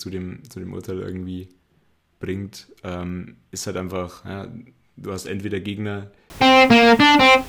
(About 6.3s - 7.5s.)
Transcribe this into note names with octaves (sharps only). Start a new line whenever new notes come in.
C4
A#3
D4
C4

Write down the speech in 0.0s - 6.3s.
zu dem, zu dem Urteil irgendwie bringt, ähm, ist halt einfach, ja, du hast entweder Gegner,